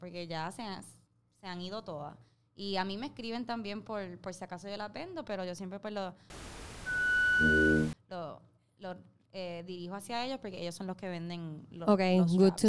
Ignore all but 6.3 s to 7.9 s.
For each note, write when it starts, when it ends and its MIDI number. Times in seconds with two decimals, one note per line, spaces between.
6.88 7.84 90
7.40 7.87 39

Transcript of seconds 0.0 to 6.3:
porque ya se, han- se han ido todas. Y a mí me escriben también por, por si acaso yo las vendo, pero yo siempre pues lo,